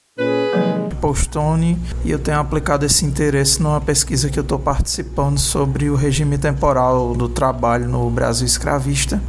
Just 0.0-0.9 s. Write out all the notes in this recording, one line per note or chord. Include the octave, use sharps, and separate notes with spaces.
A#2 C#4 G#4 B4
C3 D#3 F3 F#3 G#3 A#3